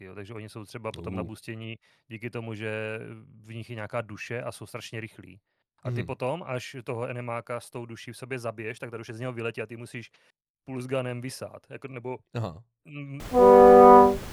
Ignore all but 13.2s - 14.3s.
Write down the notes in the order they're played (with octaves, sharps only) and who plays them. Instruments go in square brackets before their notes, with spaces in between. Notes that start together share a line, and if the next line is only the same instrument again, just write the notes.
[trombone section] G3 B3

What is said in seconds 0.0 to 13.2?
Jo. Takže oni jsou třeba potom Uh. nabustění díky tomu, že v nich je nějaká duše a jsou strašně rychlí. A ty Mhm. potom, až toho enemáka s tou duší v sobě zabiješ, tak ta duše z něho vyletí a ty musíš pulsgunem vysát. Jako, nebo Aha.